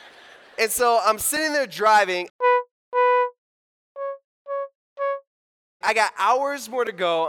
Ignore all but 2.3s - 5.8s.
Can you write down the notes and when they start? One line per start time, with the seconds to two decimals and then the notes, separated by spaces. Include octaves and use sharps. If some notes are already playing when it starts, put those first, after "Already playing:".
2.42 B4
2.94 B4
3.97 C#5
4.48 C#5
4.99 C#5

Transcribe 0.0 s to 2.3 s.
And so I'm sitting there driving.